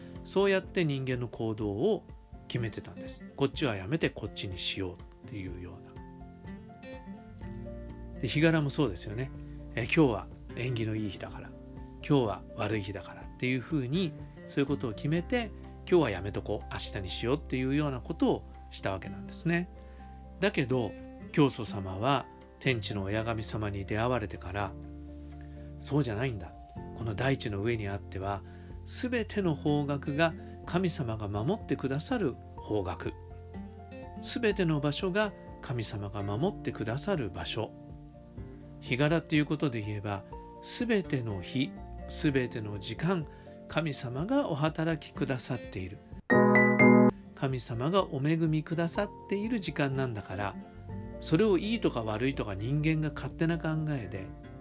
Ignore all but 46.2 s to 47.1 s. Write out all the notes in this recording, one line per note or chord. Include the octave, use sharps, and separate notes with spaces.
B2 G#3 B3 A#6
B6
B2 G#3 B3 C7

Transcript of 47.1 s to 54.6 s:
神様がお恵みくださっている時間なんだからそれをいいとか悪いとか人間が勝手な考えで